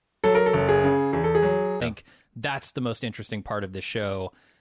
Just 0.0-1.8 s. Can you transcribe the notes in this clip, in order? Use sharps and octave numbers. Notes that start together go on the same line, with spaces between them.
F#3 A4
A#4
A4
F#1
G#4
C#3
E2 G#4
A4
G#4
F#3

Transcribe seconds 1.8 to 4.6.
think that's the most interesting part of this show.